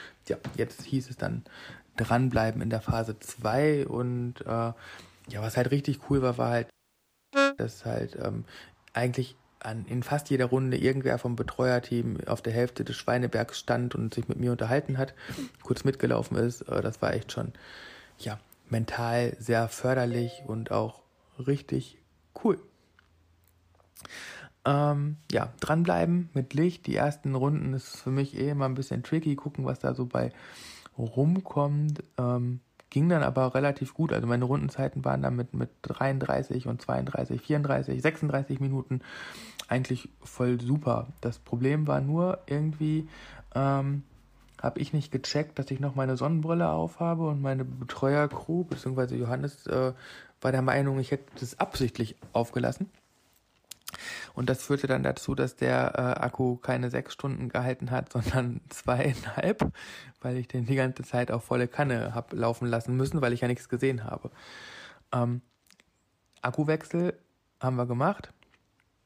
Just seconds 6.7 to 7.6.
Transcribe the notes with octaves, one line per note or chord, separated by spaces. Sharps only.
C#4